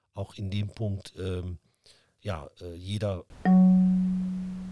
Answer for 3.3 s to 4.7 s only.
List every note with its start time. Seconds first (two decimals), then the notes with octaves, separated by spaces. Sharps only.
3.46 F#3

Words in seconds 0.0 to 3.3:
auch in dem Punkt, ähm, ja, äh, jeder